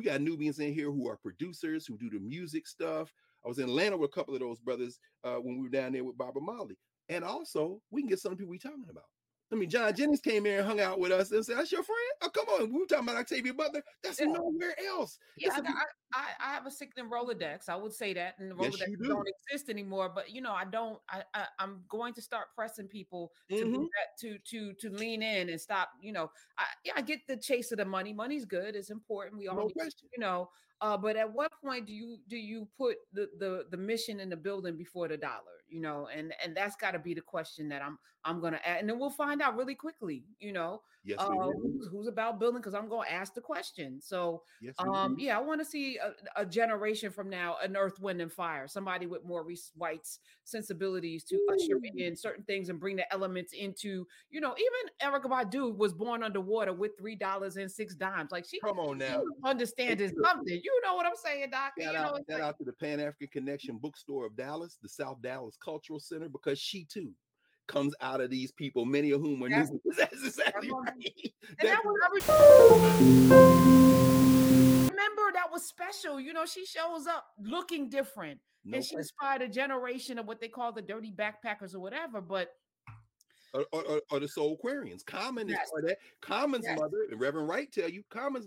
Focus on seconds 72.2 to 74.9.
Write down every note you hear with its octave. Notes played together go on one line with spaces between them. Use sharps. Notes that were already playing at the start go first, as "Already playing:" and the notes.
D#5
D5
C5
A#4
F3 A4
C3
F3 C5
C4
C3
C4
C3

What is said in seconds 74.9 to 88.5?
remember that was special. You know, she shows up looking different. No and she inspired a generation of what they call the dirty backpackers or whatever. But or, or, or, the Soulquarians. Common yes. is part of that. Common's yes. mother, Reverend Wright tell you, Common's